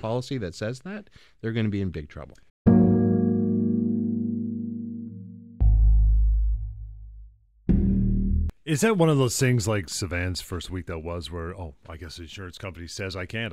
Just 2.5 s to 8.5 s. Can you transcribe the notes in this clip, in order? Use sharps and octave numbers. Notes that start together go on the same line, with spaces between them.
G#2 F#3 A#3
G#1
D#1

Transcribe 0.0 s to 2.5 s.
policy that says that they're going to be in big trouble